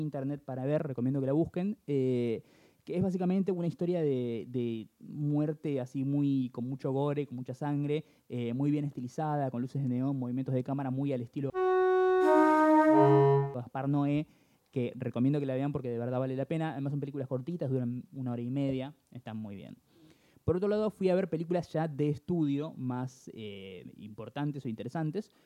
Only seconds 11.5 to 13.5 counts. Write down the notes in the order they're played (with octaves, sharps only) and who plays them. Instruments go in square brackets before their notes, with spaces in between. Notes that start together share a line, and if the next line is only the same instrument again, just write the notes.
[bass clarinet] F#4
[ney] D#4
[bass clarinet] C#3